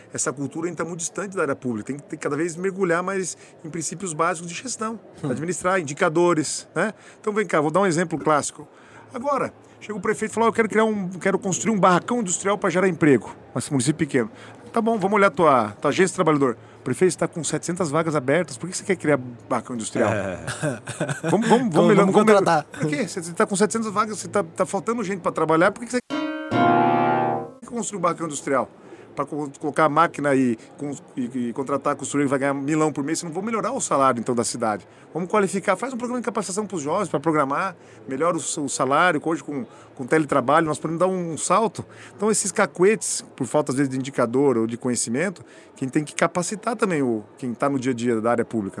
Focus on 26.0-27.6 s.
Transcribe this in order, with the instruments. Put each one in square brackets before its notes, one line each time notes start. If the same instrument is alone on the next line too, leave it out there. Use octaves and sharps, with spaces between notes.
[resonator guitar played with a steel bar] C#4 D#4
[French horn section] D#2 [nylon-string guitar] B2 F4 [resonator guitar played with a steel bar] C4 C#5